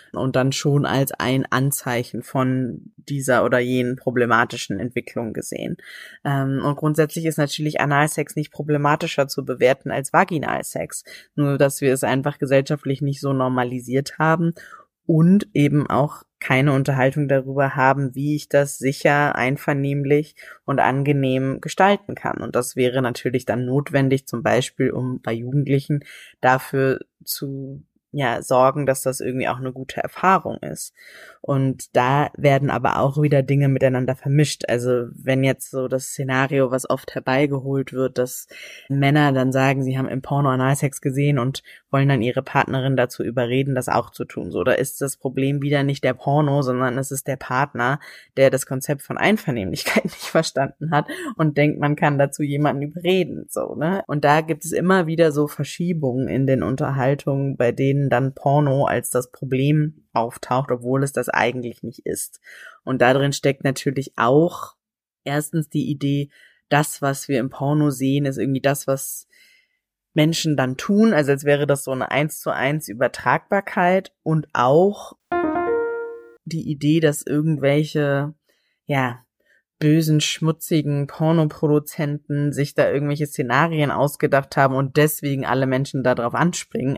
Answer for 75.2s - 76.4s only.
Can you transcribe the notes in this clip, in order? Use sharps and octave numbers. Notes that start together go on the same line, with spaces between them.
F4
D#4
F4
A#4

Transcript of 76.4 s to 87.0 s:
die Idee, dass irgendwelche, ja, bösen, schmutzigen Pornoproduzenten sich da irgendwelche Szenarien ausgedacht haben und deswegen alle Menschen darauf anspringen,